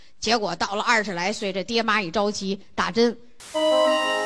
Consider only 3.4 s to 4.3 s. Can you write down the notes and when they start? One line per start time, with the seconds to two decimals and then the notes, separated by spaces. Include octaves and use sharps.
3.55 D#4 B5
3.72 C4
3.86 C4 A#5
4.03 G#3